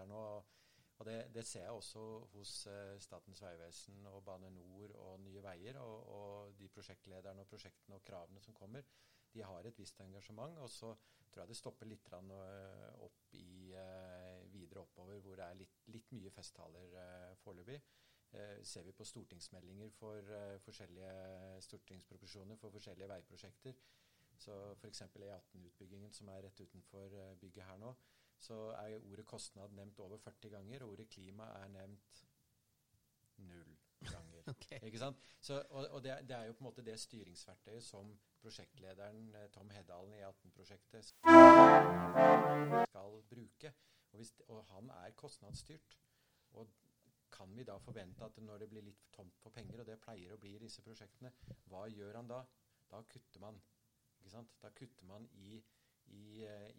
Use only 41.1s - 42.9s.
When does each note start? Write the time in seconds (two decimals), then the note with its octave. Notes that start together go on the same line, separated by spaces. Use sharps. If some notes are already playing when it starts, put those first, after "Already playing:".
41.26 F2 E4
41.54 D3 F3 A3 C4
41.83 F2
42.12 D3 F3 A3 C4
42.41 D3
42.69 F#3 A#3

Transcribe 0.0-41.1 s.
her nå. Og, det, det, ser jeg også hos uh, Statens vegvesen og Bane Nor og Nye Veier. Og, og, de prosjektlederne og prosjektene og kravene som kommer. De har et visst engasjement. Og så tror jeg det stopper litt uh, opp i, videre oppover, hvor det er litt, litt mye festtaler foreløpig. Eh, ser vi på stortingsmeldinger for uh, forskjellige stortingsproposisjoner for forskjellige veiprosjekter, så f.eks. E18-utbyggingen som er rett utenfor uh, bygget her nå, så er ordet kostnad nevnt over 40 ganger, og ordet klima er nevnt null ganger. okay. Ikke sant? Så, og, og det, det, er jo på en måte det styringsverktøyet som prosjektlederen Tom Heddalen i E18-prosjektet